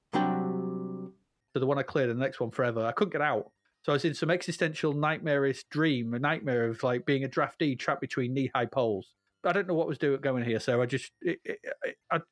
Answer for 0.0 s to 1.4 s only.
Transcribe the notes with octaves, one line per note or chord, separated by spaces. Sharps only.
C3 F#3 G3 D4 F#4 G5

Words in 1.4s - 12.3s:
So the one I cleared and the next one forever. I couldn't get out. So I was in some existential nightmarish dream, a nightmare of like being a draftee trapped between knee high poles. I don't know what was doing going here, so I just it, it, it, I,